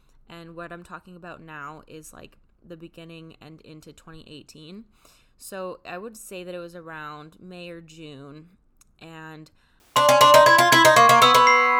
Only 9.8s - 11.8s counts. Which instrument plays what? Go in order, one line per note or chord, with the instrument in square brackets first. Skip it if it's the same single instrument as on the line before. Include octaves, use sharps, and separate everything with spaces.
[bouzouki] D4 [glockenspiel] C6
[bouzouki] C#4
[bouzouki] D4 [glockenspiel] C6
[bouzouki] D#4
[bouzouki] E4 [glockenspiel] G#6
[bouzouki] F4
[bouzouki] E4 [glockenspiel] G#6
[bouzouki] D#4
[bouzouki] A#3 [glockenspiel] C#6
[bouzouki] A#3
[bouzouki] B3 [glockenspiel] E6
[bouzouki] B3
[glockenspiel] C7